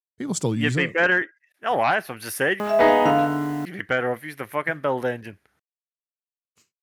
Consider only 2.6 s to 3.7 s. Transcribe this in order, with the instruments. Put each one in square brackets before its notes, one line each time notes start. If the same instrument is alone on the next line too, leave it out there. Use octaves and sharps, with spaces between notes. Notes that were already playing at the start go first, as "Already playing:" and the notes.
Already playing: [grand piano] G#3
[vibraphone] E5
[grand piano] B3 D#4 G#4
[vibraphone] F5
[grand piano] D3 [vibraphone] F5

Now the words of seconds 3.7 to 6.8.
You'd be better off using the fucking build engine.